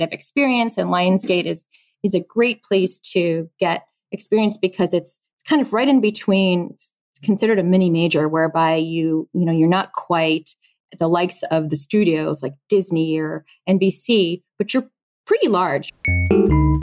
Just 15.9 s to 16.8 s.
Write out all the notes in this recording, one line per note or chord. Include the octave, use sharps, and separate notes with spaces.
F2 C#7
G3 G#3 E4 F#4 G4 A4
C#2 D3 D#4 B5